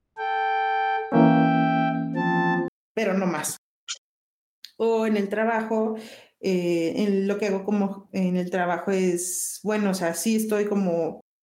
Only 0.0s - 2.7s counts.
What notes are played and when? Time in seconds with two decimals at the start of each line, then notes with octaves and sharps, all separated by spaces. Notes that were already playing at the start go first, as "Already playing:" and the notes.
0.17 A4 G5
1.12 E3 A#3 C#4 E5 G5
2.16 F3 C4 A5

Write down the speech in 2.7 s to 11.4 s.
pero no más. O en el trabajo, eh, en lo que hago como en el trabajo es, bueno, o sea, sí estoy como